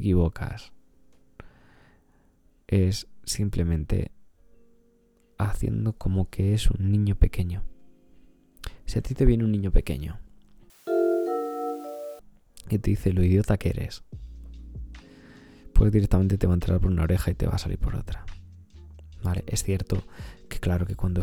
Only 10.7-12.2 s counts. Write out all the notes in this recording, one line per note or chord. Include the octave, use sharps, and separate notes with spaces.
F4 G4 A4 E5 F5
D4 A#4 F#5 E6
D5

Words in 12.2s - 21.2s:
y te dice lo idiota que eres, pues directamente te va a entrar por una oreja y te va a salir por otra. Es cierto que claro que cuando